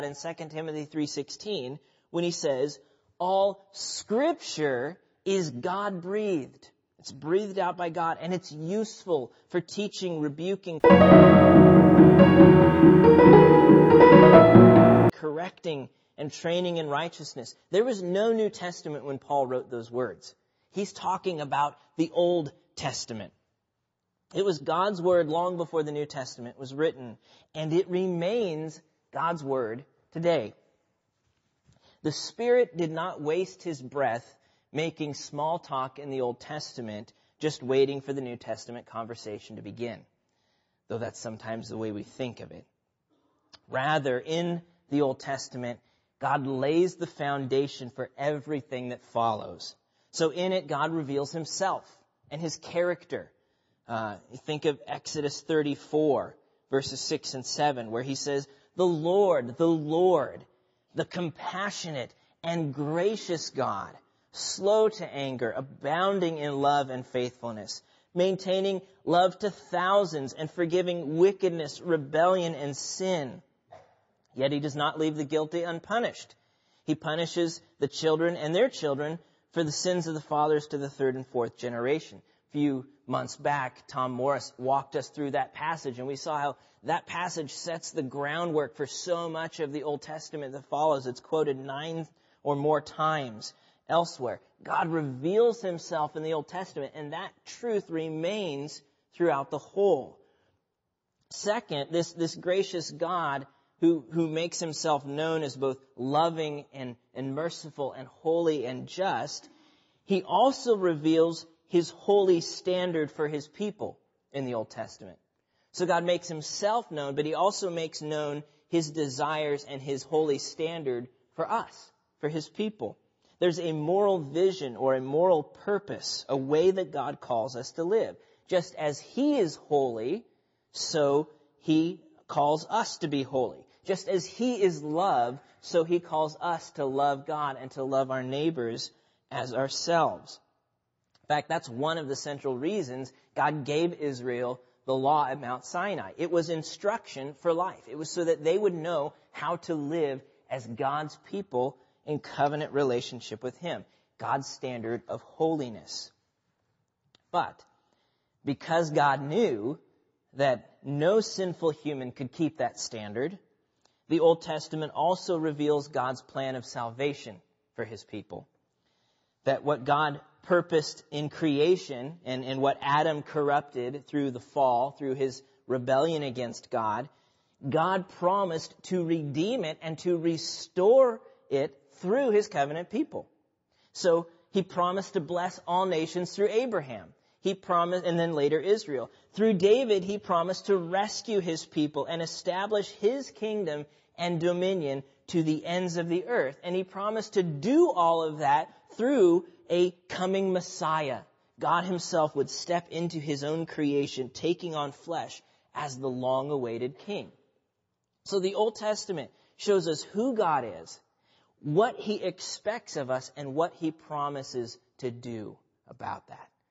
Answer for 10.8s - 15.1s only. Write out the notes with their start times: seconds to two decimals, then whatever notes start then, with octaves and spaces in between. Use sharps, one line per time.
10.84 B4
10.90 F#1 C#5
11.01 D#5
11.11 E2 D#3 F#3 E5
11.22 C#5
11.33 F#1
11.54 E2 D#3 F#3
11.76 F#1
11.97 E2 D#3 F#3
12.19 F#1 C#5
12.40 E2 D#3 F#3
12.62 E2
12.83 D#3 F#3
13.04 E2 A#4
13.19 B4
13.25 D#3 F#3
13.33 G#4
13.47 E2
13.69 D#3 F#3
13.90 E2 A#4
14.00 B4
14.12 D#3 F#3 C#5
14.22 D#5
14.33 A#1 E5
14.55 A#2 F#3
14.76 A#1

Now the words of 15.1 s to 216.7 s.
correcting, and training in righteousness. There was no New Testament when Paul wrote those words. He's talking about the Old Testament. It was God's Word long before the New Testament was written, and it remains God's Word today. The Spirit did not waste His breath making small talk in the Old Testament just waiting for the New Testament conversation to begin, though that's sometimes the way we think of it. Rather, in the Old Testament, God lays the foundation for everything that follows. So in it, God reveals himself and his character. Uh, think of Exodus 34, verses 6 and 7, where he says, The Lord, the Lord, the compassionate and gracious God, slow to anger, abounding in love and faithfulness, maintaining love to thousands and forgiving wickedness, rebellion, and sin. Yet he does not leave the guilty unpunished. He punishes the children and their children for the sins of the fathers to the third and fourth generation. A few months back, Tom Morris walked us through that passage and we saw how that passage sets the groundwork for so much of the Old Testament that follows. It's quoted nine or more times elsewhere. God reveals himself in the Old Testament, and that truth remains throughout the whole. Second, this, this gracious God who, who makes himself known as both loving and, and merciful and holy and just, he also reveals his holy standard for his people in the Old Testament. So God makes himself known, but he also makes known his desires and his holy standard for us, for his people. There's a moral vision or a moral purpose, a way that God calls us to live. Just as He is holy, so He calls us to be holy. Just as He is love, so He calls us to love God and to love our neighbors as ourselves. In fact, that's one of the central reasons God gave Israel the law at Mount Sinai. It was instruction for life. It was so that they would know how to live as God's people in covenant relationship with Him. God's standard of holiness. But, because God knew that no sinful human could keep that standard, the Old Testament also reveals God's plan of salvation for His people. That what God purposed in creation and, and what Adam corrupted through the fall, through his rebellion against God, God promised to redeem it and to restore it through his covenant people. So he promised to bless all nations through Abraham. He promised, and then later Israel. Through David, he promised to rescue his people and establish his kingdom and dominion to the ends of the earth. And he promised to do all of that through a coming Messiah. God himself would step into his own creation, taking on flesh as the long awaited king. So the Old Testament shows us who God is what he expects of us and what he promises to do about that.